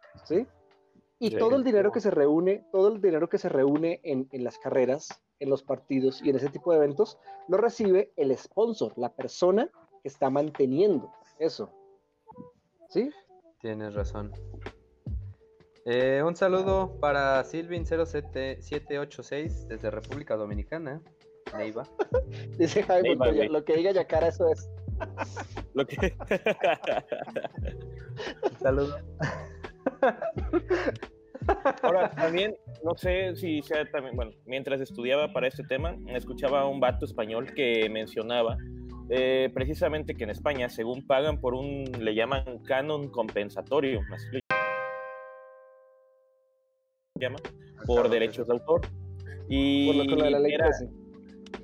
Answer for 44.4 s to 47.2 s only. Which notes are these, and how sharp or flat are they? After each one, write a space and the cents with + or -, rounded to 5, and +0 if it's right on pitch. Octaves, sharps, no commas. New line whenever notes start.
C5 +0 D#5 +0 G5 +0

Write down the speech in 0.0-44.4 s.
¿Sí? Y todo el dinero que se reúne, todo el dinero que se reúne en, en las carreras en los partidos y en ese tipo de eventos, lo recibe el sponsor, la persona que está manteniendo eso. ¿Sí? Tienes razón. Eh, un saludo para Silvin07786 desde República Dominicana. Neiva. Dice Jaime, lo que diga Yacara, eso es. lo que. un saludo. Ahora, también, no sé si sea también, bueno, mientras estudiaba para este tema, escuchaba a un vato español que mencionaba eh, precisamente que en España, según pagan por un, le llaman canon compensatorio, así lo